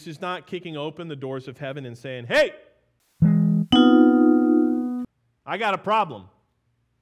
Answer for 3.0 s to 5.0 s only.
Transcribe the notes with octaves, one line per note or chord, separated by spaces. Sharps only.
E3 G#3
B3 C4 D#4 F4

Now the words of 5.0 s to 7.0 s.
I got a problem.